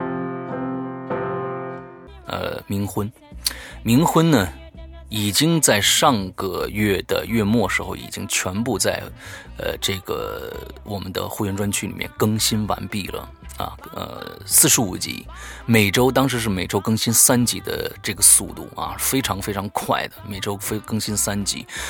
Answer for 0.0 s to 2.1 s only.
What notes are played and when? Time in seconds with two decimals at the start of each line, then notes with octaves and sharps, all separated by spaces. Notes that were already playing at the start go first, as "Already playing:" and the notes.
Already playing: C3 F3 C4
0.48 C3 F3 C4
1.10 C3 F3 C4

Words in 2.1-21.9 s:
呃，冥婚，冥婚呢，已经在上个月的月末时候已经全部在，呃，这个我们的会员专区里面更新完毕了啊，呃，四十五集，每周当时是每周更新三集的这个速度啊，非常非常快的，每周非更新三集，